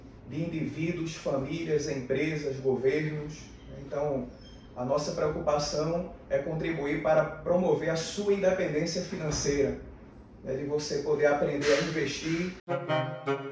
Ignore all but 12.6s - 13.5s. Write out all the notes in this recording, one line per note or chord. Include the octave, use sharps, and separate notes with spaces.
C#3 F3
C3 D#3
C#3